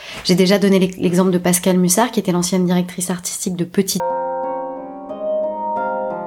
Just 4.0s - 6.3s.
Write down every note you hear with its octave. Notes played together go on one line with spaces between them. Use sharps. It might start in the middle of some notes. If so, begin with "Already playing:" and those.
Already playing: F3 A#4 C5
C4
C#4 C#5
G3
G#3 D#5
D#4
C3 F5
F3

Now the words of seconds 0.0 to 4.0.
J'ai déjà donné l'ex- l'exemple de Pascal Mussard, qui était l'ancienne directrice artistique de Petit